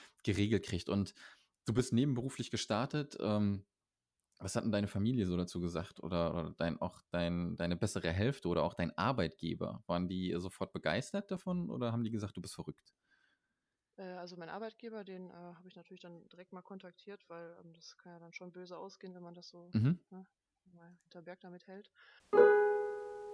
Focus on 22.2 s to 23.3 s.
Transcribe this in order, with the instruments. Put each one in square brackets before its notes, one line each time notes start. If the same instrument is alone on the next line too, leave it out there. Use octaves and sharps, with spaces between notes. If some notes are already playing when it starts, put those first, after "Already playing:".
[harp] G#4 B4